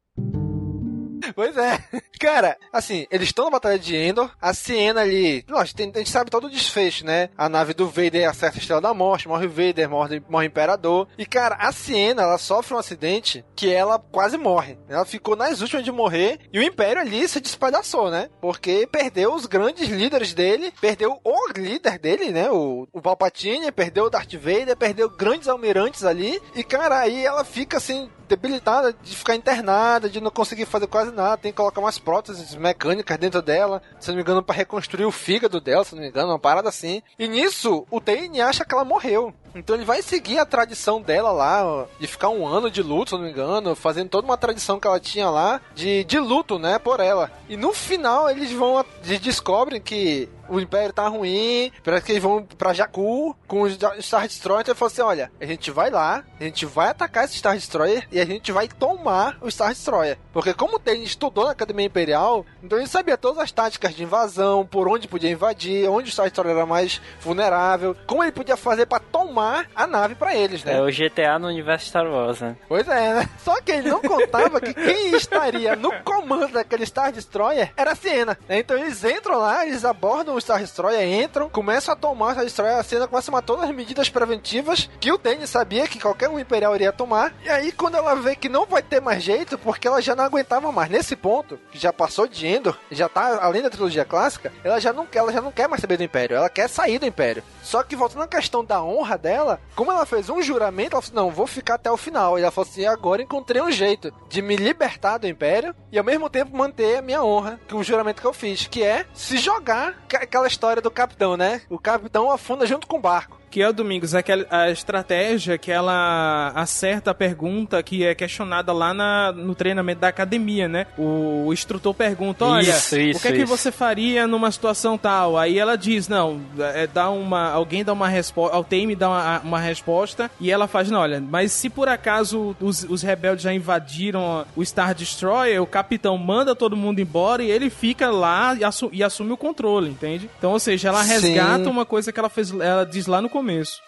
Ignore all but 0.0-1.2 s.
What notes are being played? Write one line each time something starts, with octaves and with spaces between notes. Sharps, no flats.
A#2 C#3 G3
B1 G2 D3 D#3
A#3 D4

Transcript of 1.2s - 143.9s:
Pois é. Cara, assim, eles estão na Batalha de Endor, a Siena ali, tem- a gente sabe todo o desfecho, né? A nave do Vader acerta a Estrela da Morte, morre o Vader, morre, morre o Imperador. E, cara, a Siena, ela sofre um acidente que ela quase morre. Ela ficou nas últimas de morrer e o Império ali se despalhaçou, né? Porque perdeu os grandes líderes dele, perdeu o líder dele, né? O, o Palpatine, perdeu o Darth Vader, perdeu grandes almirantes ali. E, cara, aí ela fica assim, debilitada de ficar internada, de não conseguir fazer quase nada, tem que colocar umas próteses mecânicas dentro dela, se não me engano, para reconstruir o fígado dela, se não me engano, uma parada assim. E nisso, o Tane acha que ela morreu. Então ele vai seguir a tradição dela lá, de ficar um ano de luto, se não me engano, fazendo toda uma tradição que ela tinha lá, de, de luto, né, por ela. E no final eles vão, eles descobrem que o Império tá ruim, parece que eles vão pra Jakku com os Star Destroyer, então ele falou assim, olha, a gente vai lá, a gente vai atacar esse Star Destroyer e a gente vai tomar o Star Destroyer. Porque como o Ten estudou na Academia Imperial, então ele sabia todas as táticas de invasão, por onde podia invadir, onde o Star Destroyer era mais vulnerável, como ele podia fazer pra tomar a nave pra eles, né? É o GTA no universo Star Wars, né? Pois é, né? Só que ele não contava que quem estaria no comando daquele Star Destroyer era a Siena. né? Então eles entram lá, eles abordam o Star Destroyer, entram, começam a tomar o Star Destroyer, a Siena começa a tomar todas as medidas preventivas que o Danny sabia que qualquer um Imperial iria tomar. E aí, quando ela ela vê que não vai ter mais jeito, porque ela já não aguentava mais. Nesse ponto, que já passou de Endor, já tá além da trilogia clássica, ela já não, ela já não quer mais saber do Império, ela quer sair do Império. Só que voltando à questão da honra dela, como ela fez um juramento, ela falou assim, não, vou ficar até o final. E ela falou assim, agora encontrei um jeito de me libertar do Império e ao mesmo tempo manter a minha honra, que o juramento que eu fiz, que é se jogar, aquela história do capitão, né? O capitão afunda junto com o barco que é o Domingos, é a estratégia que ela acerta a pergunta que é questionada lá na, no treinamento da academia, né? O, o instrutor pergunta, olha, isso, isso, o que é que você faria numa situação tal? Aí ela diz, não, é, dá uma, alguém dá uma resposta, o Tame dá uma, uma, resposta e ela faz, não, olha, mas se por acaso os, os rebeldes já invadiram o Star Destroyer, o capitão manda todo mundo embora e ele fica lá e, assu e assume o controle, entende? Então, ou seja, ela resgata Sim. uma coisa que ela fez, ela diz lá no começo.